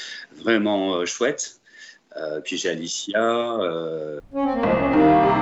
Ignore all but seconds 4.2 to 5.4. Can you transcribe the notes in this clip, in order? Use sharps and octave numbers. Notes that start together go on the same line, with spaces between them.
C#4
C4
A#3
C2 F3 G#3
C#4
C4
D#3 G3 A#3
C3